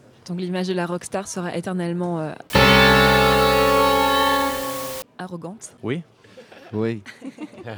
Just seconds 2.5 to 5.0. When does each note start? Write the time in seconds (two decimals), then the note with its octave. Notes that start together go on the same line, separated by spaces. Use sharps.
2.55 C2 C3 C#4 A4